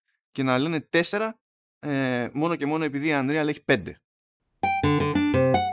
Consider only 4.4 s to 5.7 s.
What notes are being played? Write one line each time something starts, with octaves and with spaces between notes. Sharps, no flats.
G5
D3
D3
D4
C3
F#5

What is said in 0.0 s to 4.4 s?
και να λένε 4 ε, μόνο και μόνο επειδή η Unreal έχει 5.